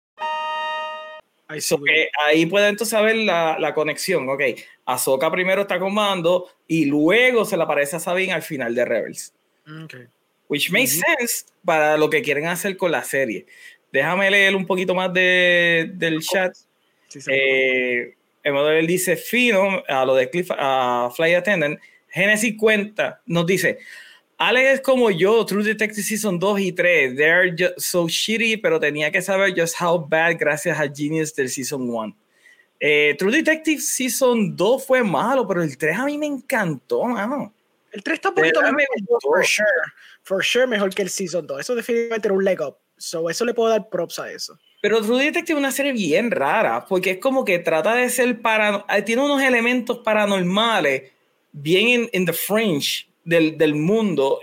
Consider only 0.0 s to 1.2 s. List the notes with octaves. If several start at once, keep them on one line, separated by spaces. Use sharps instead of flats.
D#5 A#5